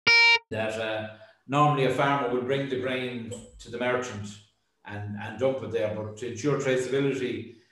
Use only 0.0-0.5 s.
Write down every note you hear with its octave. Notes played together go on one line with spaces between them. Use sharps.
A#4